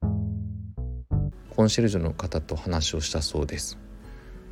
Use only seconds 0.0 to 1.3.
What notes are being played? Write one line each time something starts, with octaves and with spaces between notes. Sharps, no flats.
E2 G#2
B1
D#1 G#1 G2 D3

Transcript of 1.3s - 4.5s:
コンシェルジュの方と話をしたそうです。